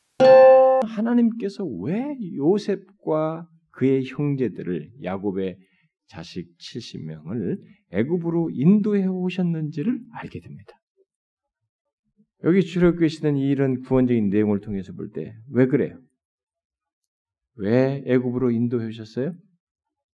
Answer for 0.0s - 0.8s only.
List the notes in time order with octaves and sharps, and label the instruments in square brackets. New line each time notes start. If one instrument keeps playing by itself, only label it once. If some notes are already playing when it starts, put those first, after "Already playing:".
[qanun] C4 A5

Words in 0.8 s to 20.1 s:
하나님께서 왜 요셉과 그의 형제들을 야곱의 자식 70명을 애굽으로 인도해 오셨는지를 알게 됩니다. 여기 출애굽계시된 이런 구원적인 내용을 통해서 볼때왜 그래요? 왜 애굽으로 인도해 오셨어요?